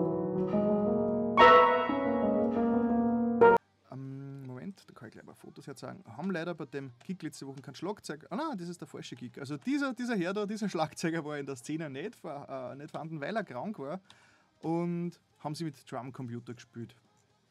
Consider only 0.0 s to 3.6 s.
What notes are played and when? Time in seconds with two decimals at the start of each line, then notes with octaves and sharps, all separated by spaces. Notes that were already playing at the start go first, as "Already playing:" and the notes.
Already playing: D#3 E3 F#3
0.36 F#3
0.53 G#3
0.70 G#3
0.87 A#3
1.37 B3 B4 E5 A#5 C#6
1.89 C#4
2.06 A#3
2.22 G#3
2.40 A#3
2.56 A#3
2.73 B3
2.90 A#3
3.41 F#3 A#4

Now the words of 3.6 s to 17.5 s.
ähm, Moment, da kann ich gleich mal Fotos herzeigen. Haben leider bei dem Gig letzte Woche kein Schlagzeug. Ah nein, das ist der falsche Gig. Also dieser, dieser Herr da, dieser Schlagzeuger war in der Szene nicht, äh, nicht vorhanden, weil er krank war. Und haben sie mit Drumcomputer gespielt.